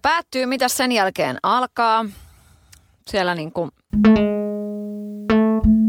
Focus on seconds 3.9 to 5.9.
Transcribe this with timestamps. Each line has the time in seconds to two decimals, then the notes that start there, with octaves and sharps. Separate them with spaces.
3.93 G#3
4.04 A3
4.16 G#3
5.30 A3
5.64 A3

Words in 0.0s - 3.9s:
päättyy, mitä sen jälkeen alkaa? Siellä niin kuin,